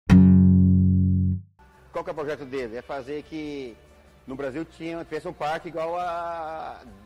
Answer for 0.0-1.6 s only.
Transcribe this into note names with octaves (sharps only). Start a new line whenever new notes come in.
F#2 C#3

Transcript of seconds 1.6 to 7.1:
Qual que é o projeto dele? É fazer que no Brasil tinha, tivesse um parque igual a